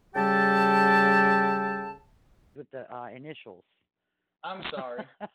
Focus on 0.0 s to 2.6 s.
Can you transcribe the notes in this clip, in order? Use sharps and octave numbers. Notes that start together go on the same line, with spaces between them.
C#3 G3 G4 A4 G5 A5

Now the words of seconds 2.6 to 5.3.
with the uh, initials I'm sorry.